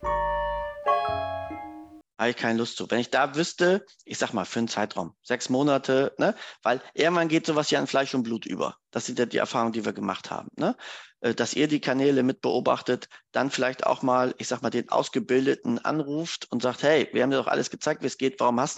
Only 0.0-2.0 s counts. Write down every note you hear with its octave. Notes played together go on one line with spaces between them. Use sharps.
G#1 D5 A#5 C#6
G#4 D5 F5 G#5 C#6
F#2 E5 E6
D#4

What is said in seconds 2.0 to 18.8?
habe ich keine Lust zu. Wenn ich da wüsste, ich sag mal für einen Zeitraum, sechs Monate, ne, weil irgendwann geht sowas ja in Fleisch und Blut über. Das sind ja die Erfahrungen, die wir gemacht haben, ne, dass ihr die Kanäle mit beobachtet, dann vielleicht auch mal, ich sag mal, den Ausgebildeten anruft und sagt, hey, wir haben dir doch alles gezeigt, wie es geht, warum hast